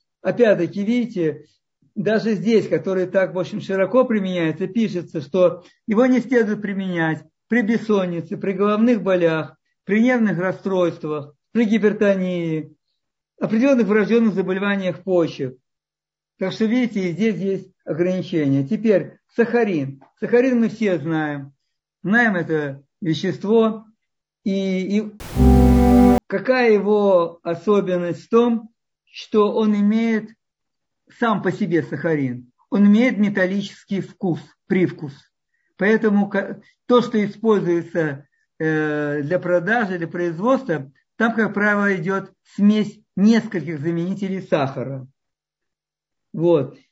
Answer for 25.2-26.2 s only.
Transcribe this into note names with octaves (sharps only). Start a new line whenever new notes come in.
C2 C3 G3 B3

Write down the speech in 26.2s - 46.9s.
какая его особенность в том, что он имеет сам по себе сахарин, он имеет металлический вкус, привкус. Поэтому то, что используется э, для продажи, для производства, там, как правило, идет смесь нескольких заменителей сахара. Вот.